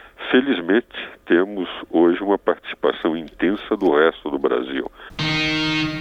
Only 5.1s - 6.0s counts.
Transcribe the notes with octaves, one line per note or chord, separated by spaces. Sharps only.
D#3 D#4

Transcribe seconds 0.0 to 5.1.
Felizmente, temos hoje uma participação intensa do resto do Brasil,